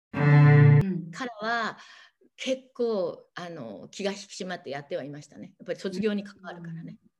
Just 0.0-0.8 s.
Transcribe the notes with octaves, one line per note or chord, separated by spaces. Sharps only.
D3 C4
G#3
A#2
A#2